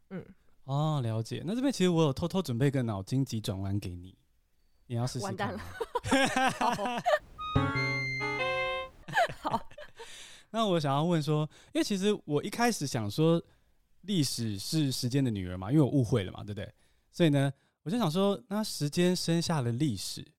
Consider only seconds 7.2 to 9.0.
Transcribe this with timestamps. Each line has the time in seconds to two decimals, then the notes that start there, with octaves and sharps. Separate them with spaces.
7.39 D#6
7.55 G2 C#3 A3 C4 C#4
7.75 C3 C7
8.21 D4 G#4
8.38 F#4 C5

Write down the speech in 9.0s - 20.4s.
好那我想要问说，因为其实我一开始想说历史是时间的女儿嘛，因为我误会了嘛，对不对？所以呢，我就想说，那时间生下了历史。